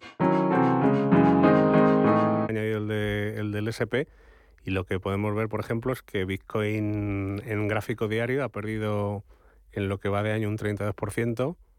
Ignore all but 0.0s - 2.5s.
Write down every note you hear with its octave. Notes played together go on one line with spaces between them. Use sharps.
D#3 F#3 C#4 E4
C3 E3 C4 F#4 A4
C#3 G#3 C#4
F#2 C#3 E3 G#3
D#3 G#3 C4 D#4
D#3 G#3 C4 D#4
A2 E3 A3 D#4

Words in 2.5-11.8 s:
añadido el, de, el del SP y lo que podemos ver, por ejemplo, es que Bitcoin en gráfico diario ha perdido en lo que va de año un 32%,